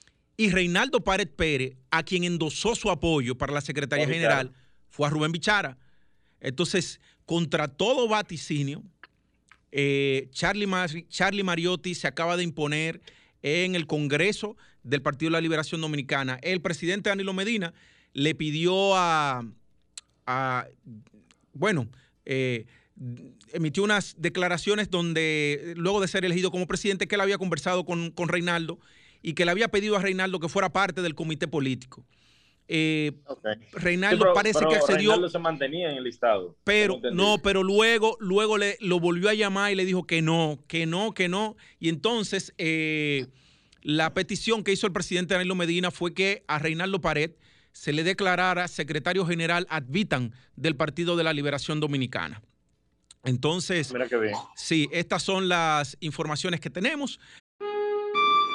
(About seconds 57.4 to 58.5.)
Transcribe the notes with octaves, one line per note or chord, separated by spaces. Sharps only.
G#4
D6